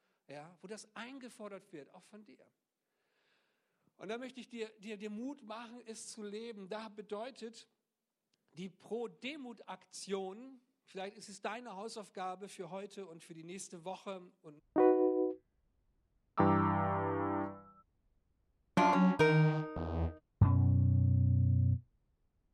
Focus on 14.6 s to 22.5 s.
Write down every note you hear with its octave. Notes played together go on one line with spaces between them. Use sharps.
D#4 F#4 B4
G2 E3 G5 A#5 D6 E6
F#2 F#3 D4 F4
C#4
D#3 D#4 A#4
E2
F#2 B2 C#4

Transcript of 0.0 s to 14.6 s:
ja, wo das eingefordert wird, auch von dir. Und da möchte ich dir, dir, dir Mut machen, es zu leben. Da bedeutet die Pro-Demut-Aktion, vielleicht ist es deine Hausaufgabe für heute und für die nächste Woche und